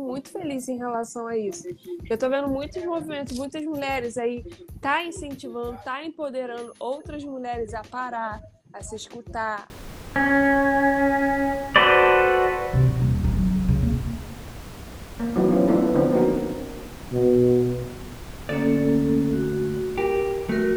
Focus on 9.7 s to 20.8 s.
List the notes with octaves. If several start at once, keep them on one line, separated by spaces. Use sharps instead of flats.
C#4
F#4 A4 B4 C5 D5
C3
D#4
D#1
D#4
F#3
C#3
C#3
A#3
A#3
E3 F#3 A3 B3 D#4
C4 C#4 E4 F4
A3 B3 D4 E4 F4 A4
D3 F3 B3 C4 D4
A#3 D#4 F#4 A#4
B2
D2 A#3 C#4 A4 D5
F#4
G4 A#4
A3 F#4 A#4